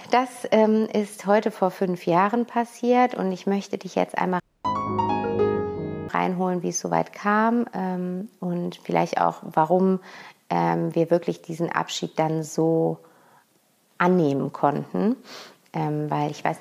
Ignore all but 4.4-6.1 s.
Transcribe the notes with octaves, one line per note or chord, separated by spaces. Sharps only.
G#1 B5
C#6
G#2 F#3
A#5
G#1 G#5
A#4
G#2 F#3
G#4
F#1
F#2 D#3 G#3